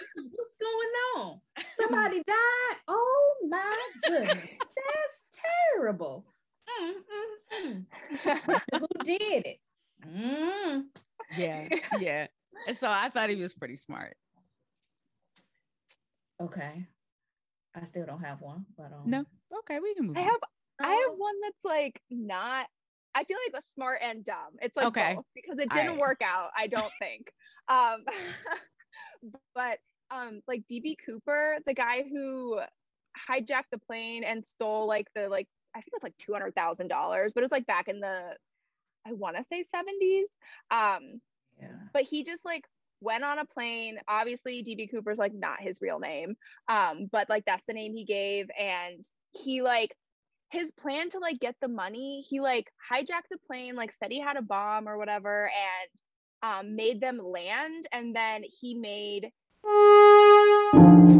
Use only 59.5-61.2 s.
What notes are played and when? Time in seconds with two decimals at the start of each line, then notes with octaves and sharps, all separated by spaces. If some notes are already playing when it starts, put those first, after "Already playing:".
59.67 G#4
60.73 D3 D#3 F3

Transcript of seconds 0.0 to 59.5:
what's going on. Somebody died. Oh my goodness. That's terrible. Mm, mm, mm. Who did it? Mm. Yeah, yeah. And so I thought he was pretty smart. Okay. I still don't have one, but um, no. Okay, we can move. I on. have I have one that's like not I feel like a smart and dumb. It's like okay. both because it didn't right. work out, I don't think. um but um like DB Cooper, the guy who hijacked the plane and stole like the like I think it was like two hundred thousand dollars, but it was like back in the I want to say 70s. Um, Yeah. But he just like went on a plane. Obviously, DB Cooper's like not his real name. Um, but like that's the name he gave. And he like his plan to like get the money, he like hijacked a plane, like said he had a bomb or whatever, and um made them land. And then he made